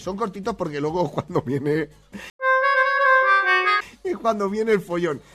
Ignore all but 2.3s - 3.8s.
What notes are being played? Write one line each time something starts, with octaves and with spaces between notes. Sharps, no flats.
C5
C#5
C5
C#5
C#5
C5
G4
F#4
G#4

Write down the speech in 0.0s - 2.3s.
Son cortitos porque luego cuando viene